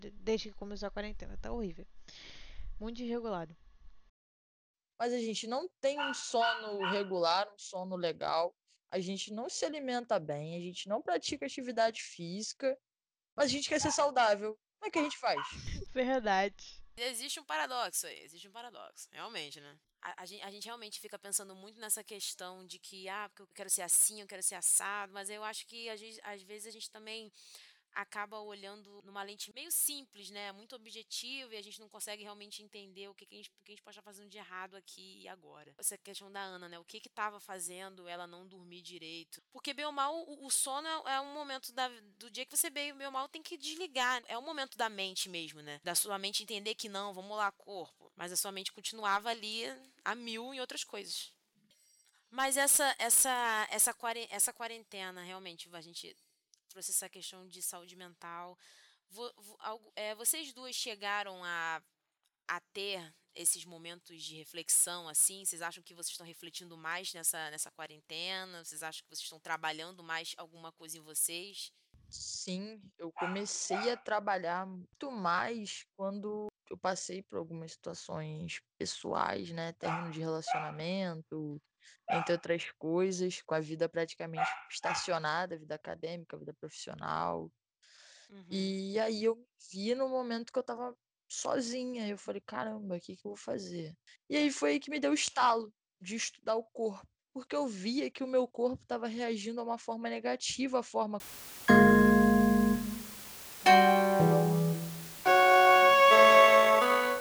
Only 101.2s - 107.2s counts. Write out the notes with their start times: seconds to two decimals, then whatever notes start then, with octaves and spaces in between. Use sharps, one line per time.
101.68 G1 G#3 A#3 F5 C6 G#6
103.66 G3 F#4 G5 C6
104.20 E3 G#4 D5
105.26 F#4 C#5
106.11 A3
106.81 B3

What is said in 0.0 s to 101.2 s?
de- Desde que começou a quarentena, tá horrível. Muito desregulado. Mas a gente não tem um sono regular, um sono legal. A gente não se alimenta bem, a gente não pratica atividade física, mas a gente quer ser saudável. Como é que a gente faz? Verdade. Existe um paradoxo aí, existe um paradoxo, realmente, né? A, a, gente, a gente realmente fica pensando muito nessa questão de que, ah, porque eu quero ser assim, eu quero ser assado, mas eu acho que vezes, às vezes a gente também acaba olhando numa lente meio simples, né? Muito objetiva e a gente não consegue realmente entender o que, que, a, gente, o que a gente pode estar fazendo de errado aqui e agora. Essa questão da Ana, né? O que que estava fazendo ela não dormir direito? Porque, bem ou mal, o, o sono é, é um momento da, do dia que você, bem, ou mal, tem que desligar. É um momento da mente mesmo, né? Da sua mente entender que não, vamos lá, corpo. Mas a sua mente continuava ali a mil em outras coisas. Mas essa, essa, essa, essa quarentena, realmente, a gente trouxe essa questão de saúde mental. É, vocês duas chegaram a, a ter esses momentos de reflexão, assim? Vocês acham que vocês estão refletindo mais nessa, nessa quarentena? Vocês acham que vocês estão trabalhando mais alguma coisa em vocês? Sim, eu comecei a trabalhar muito mais quando eu passei por algumas situações pessoais, né? Término de relacionamento, entre outras coisas, com a vida praticamente estacionada, a vida acadêmica, a vida profissional. Uhum. E aí eu vi no momento que eu tava sozinha. Eu falei, caramba, o que que eu vou fazer? E aí foi aí que me deu o estalo de estudar o corpo. porque eu via que o meu corpo estava reagindo a uma forma negativa à forma